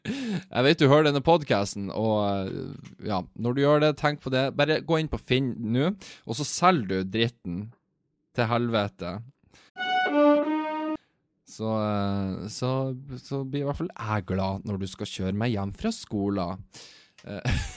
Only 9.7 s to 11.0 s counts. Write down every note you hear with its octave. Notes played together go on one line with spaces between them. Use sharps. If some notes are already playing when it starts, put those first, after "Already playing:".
F#5
D4
D#4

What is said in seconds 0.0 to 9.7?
Jeg vet du hører denne podkasten, og uh, ja, når du gjør det, tenk på det. Bare gå inn på Finn nå, og så selger du dritten til helvete.